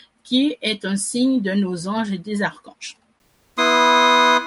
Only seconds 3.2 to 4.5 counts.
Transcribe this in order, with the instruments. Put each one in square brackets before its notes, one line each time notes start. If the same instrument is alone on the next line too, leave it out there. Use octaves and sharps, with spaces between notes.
[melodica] B3 E4 C6 D#6